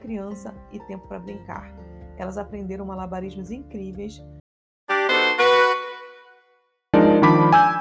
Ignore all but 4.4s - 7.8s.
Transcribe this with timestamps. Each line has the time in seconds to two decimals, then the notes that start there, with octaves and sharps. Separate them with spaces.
4.89 D4 G4
5.09 B3 D#4 F#4 A4 C5
5.39 F#4 B4
6.94 F3 G#3 D4 D#4 A#4 D5
7.22 D#3 F3 D4 B5 D6 B6
7.53 G#5 E6 G6